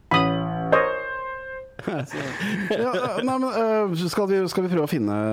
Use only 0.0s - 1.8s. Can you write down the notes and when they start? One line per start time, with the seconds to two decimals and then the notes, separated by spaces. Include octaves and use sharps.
0.11 A1 C#4 B5 D#6 F#7
0.72 A#4 C5 C#5 D#5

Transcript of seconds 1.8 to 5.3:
Ja, nei, men, eh, skal, vi, skal vi prøve å finne